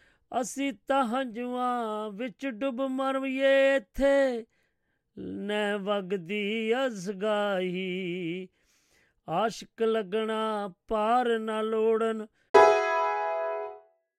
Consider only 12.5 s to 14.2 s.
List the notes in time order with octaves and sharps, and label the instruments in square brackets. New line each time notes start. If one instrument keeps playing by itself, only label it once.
[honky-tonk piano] F#4 G#4 B4 E5